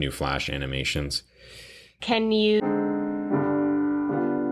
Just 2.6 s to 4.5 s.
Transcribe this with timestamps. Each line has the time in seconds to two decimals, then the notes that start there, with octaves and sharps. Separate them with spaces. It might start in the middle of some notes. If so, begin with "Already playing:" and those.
Already playing: D3 G#3 C4 D#4
3.30 G2 D3 G3
4.09 D3 G3 B3 F4